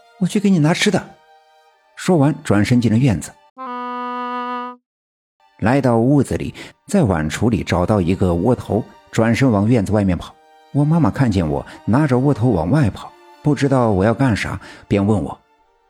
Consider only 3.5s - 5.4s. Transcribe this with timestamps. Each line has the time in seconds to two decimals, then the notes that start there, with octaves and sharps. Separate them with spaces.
3.58 C4
3.66 B3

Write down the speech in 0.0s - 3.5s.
我去给你拿吃的。”说完，转身进了院子，